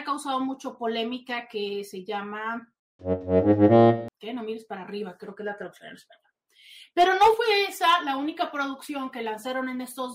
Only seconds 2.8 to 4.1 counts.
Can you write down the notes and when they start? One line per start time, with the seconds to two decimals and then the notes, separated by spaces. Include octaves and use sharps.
3.02 F#2
3.23 F#2
3.40 G#2
3.55 G#2
3.66 A#2